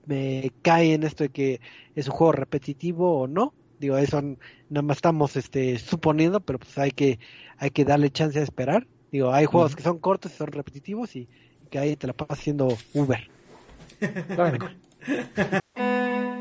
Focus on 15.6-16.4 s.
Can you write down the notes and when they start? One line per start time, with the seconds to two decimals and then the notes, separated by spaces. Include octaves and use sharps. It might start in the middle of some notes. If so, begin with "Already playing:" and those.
15.76 G#3 B3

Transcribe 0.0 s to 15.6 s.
eh, cae en esto de que es un juego repetitivo o no. Digo eso nada más estamos este suponiendo pero pues hay que hay que darle chance a esperar. Digo hay juegos que son cortos y son repetitivos y, que ahí te la pasas haciendo Uber.